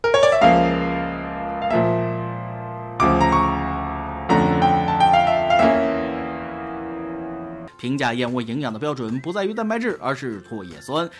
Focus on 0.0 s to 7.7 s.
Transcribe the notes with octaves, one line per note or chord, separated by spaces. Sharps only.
A#4
C#5
D5
E5
C#2 C#3 F3 A#3 F5
F5
A#2 F3 A#3 E5
D2 C#3 F3 D6
A#5
C#6
F2 D3 A3 C#4 A#5
G5
A5
G5
F5
E5
F5
E2 E3 A#3 C#4 E5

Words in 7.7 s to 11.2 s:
评价燕窝营养的标准不在于蛋白质，而是唾液酸。